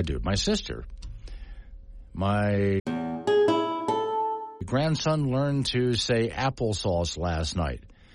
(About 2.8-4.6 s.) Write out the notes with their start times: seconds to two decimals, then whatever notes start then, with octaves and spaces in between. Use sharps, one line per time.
2.87 E2
3.27 G#4
3.48 E4
3.88 A4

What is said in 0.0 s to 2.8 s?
do it. My sister my